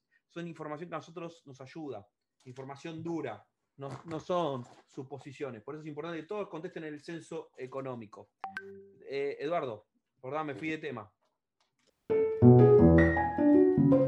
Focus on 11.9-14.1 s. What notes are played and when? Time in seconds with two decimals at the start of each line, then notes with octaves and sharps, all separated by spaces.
12.10 A4
12.42 B2
12.59 G#4
12.79 E2
12.98 A#6
13.17 G#5
13.38 D4
13.54 F#4
13.77 C#3
13.92 C5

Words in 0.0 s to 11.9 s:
son información que a nosotros nos ayuda, información dura, no, son suposiciones. Por eso es importante que todos contesten el censo económico. Eh, Eduardo, por me fui de tema.